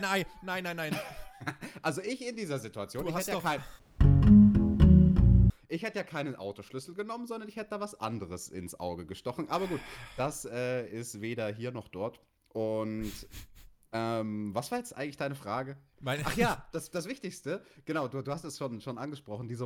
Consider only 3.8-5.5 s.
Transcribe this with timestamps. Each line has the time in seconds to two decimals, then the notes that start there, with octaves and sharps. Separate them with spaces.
4.01 F#1 C#3
4.22 G#2 G#3
4.55 E2
4.80 D#2 F#3
5.16 A#1 F#2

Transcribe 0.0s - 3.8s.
Nein, nein, nein, nein. Also ich in dieser Situation, Du ich hast hätte, ja kein,